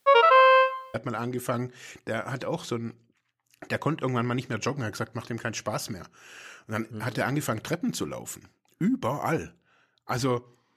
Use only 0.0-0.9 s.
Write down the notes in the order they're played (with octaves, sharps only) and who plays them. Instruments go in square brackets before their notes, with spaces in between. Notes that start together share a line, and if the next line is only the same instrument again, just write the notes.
[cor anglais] C#5
A#4
E5
C5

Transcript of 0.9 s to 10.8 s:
hat mal angefangen, der hat auch so ein, der konnte irgendwann mal nicht mehr joggen, er hat gesagt, macht ihm keinen Spaß mehr. Und dann mhm. hat er angefangen, Treppen zu laufen. Überall. Also,